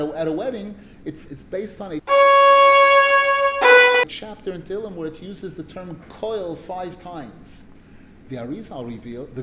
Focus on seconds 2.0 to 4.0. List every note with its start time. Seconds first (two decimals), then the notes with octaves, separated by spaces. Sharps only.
2.10 C#5
3.62 B4